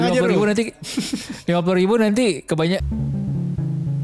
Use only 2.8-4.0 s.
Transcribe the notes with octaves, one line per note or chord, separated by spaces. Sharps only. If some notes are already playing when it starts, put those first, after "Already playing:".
Already playing: C#2
A3
C#3
G3
C#3
F3
C#3 E3
C#3